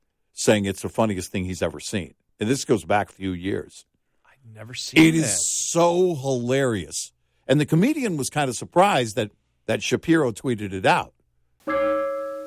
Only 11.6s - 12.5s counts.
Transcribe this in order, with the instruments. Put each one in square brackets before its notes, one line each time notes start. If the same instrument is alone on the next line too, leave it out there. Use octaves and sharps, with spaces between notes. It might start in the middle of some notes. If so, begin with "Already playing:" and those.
[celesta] D#4 C#5 D6 E6 G#6 C7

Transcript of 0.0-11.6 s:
saying it's the funniest thing he's ever seen. And this goes back a few years. I've never seen It that. is so hilarious. And the comedian was kind of surprised that, that Shapiro tweeted it out.